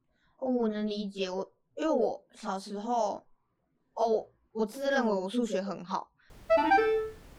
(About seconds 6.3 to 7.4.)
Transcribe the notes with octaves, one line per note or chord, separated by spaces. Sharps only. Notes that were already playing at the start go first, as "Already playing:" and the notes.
E5
D4
D#4
G5
A4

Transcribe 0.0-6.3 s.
哦，我能理解我，因为我小时候，哦，我自认为我数学很好，